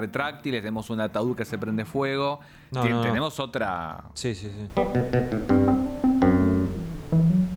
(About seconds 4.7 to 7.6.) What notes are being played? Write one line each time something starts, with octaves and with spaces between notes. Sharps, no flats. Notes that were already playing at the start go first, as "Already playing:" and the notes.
G3 B3
B2
B2
A2
G2 C4
C4
D4
C4
F#2 C4
A3
G3
E3
D3
E3
F#3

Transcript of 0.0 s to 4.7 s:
retráctiles, tenemos un ataúd que se prende fuego, No, Tien- no, no. tenemos otra, sí, sí, sí.